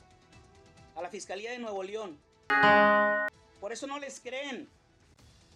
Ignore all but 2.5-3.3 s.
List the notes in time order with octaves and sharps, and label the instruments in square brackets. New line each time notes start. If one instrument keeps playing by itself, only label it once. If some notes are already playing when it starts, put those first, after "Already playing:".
Already playing: [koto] C#4 G#4 [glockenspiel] F#6 A#6
[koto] G#3